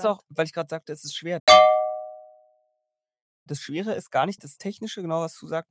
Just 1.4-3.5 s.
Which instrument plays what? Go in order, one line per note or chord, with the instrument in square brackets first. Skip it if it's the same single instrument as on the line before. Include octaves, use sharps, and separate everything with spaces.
[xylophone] D#5 F#5 D6 C7 G7